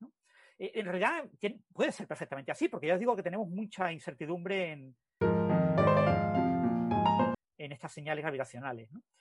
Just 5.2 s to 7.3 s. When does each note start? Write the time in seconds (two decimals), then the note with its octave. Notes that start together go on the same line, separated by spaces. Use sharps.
5.21 G#2 F3 A#4
5.49 F2 D#3
5.78 G#2 D#3 D5
5.87 C5
5.97 D5
6.06 G#2 F3 F5
6.35 F2 C3 F3 F5
6.63 A#2 F3
6.91 G#2 F3 G#5
7.06 A#5
7.19 A#2 C5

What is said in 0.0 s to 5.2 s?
¿no? Eh, en realidad puede ser perfectamente así, porque ya os digo que tenemos mucha incertidumbre en,